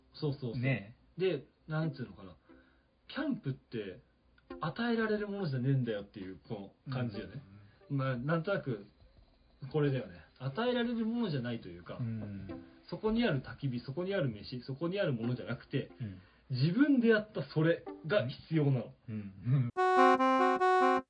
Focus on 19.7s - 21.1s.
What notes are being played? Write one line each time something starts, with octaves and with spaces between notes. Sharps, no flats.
F#4
C4
C4
F#4
F#4
C4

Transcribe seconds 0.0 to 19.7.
そうそうそう。あねで、なんつうのかな。キャンプって与えられるものじゃねえんだよっていうこの感じよね。まあなんとなく、これだよね。与えられるものじゃないというか、うん。そこにある焚き火、そこにある飯、そこにあるものじゃなくて、うん。自分でやったそれが必要なの。うん。うん。